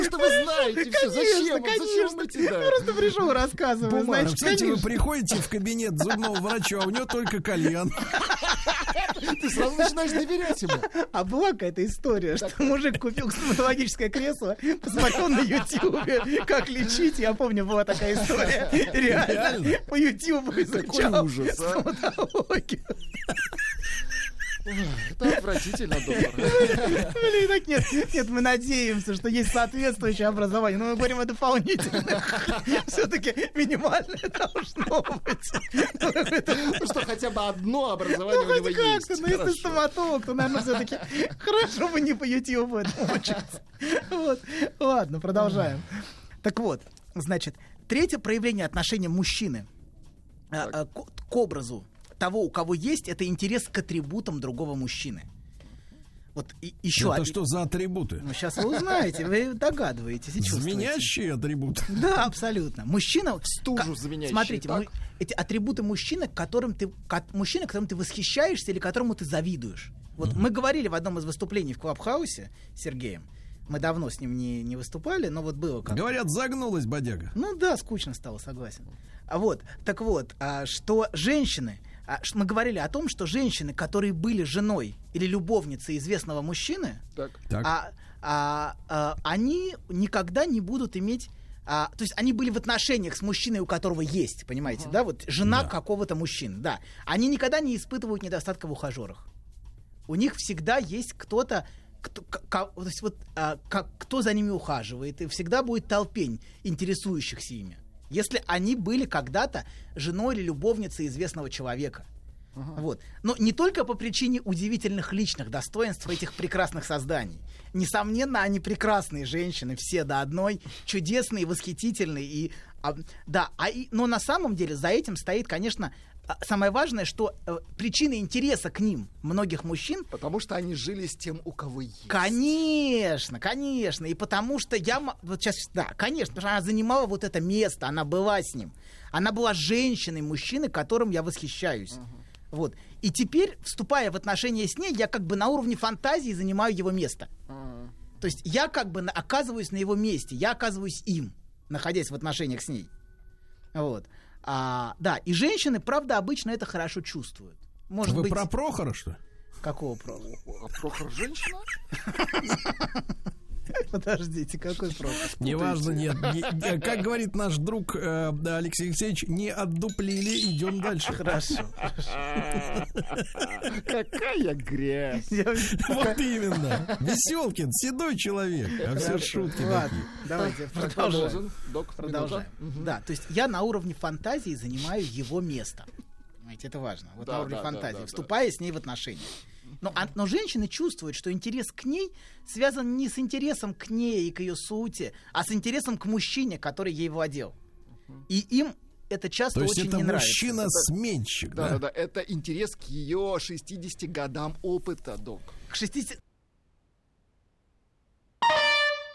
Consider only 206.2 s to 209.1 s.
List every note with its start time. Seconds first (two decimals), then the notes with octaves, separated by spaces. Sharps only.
208.43 A#5
208.50 D#5
208.57 D5